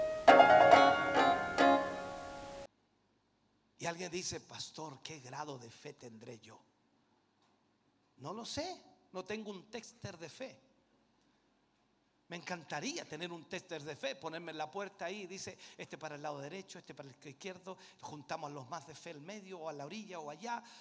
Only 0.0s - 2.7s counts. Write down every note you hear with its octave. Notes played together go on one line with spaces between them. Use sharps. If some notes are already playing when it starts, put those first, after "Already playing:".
Already playing: D#5
C3 D#3 F#3 C#5 F5
F5 G#5
D#5 F#5
C#5 F5
C#3 F#3 C#4 F#4 C#5 F5
C#3 F3 C4 F4
C#3 G#3 C#4 F4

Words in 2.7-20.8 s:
Y alguien dice, pastor, ¿qué grado de fe tendré yo? No lo sé, no tengo un texter de fe. Me encantaría tener un tester de fe, ponerme en la puerta ahí, dice, este para el lado derecho, este para el izquierdo, juntamos a los más de fe al medio o a la orilla o allá,